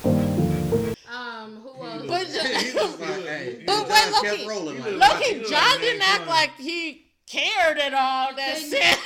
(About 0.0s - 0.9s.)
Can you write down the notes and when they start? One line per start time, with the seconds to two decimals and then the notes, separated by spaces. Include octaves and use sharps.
0.04 G2 D#3 A#3 C5
0.37 D#2 D3 F3 A#3
0.71 A2 A3 A#4